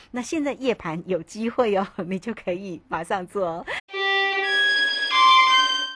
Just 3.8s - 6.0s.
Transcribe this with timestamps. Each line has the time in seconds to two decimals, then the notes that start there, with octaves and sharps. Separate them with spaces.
3.91 G4
4.46 G#6
5.12 C6 D6
5.49 G6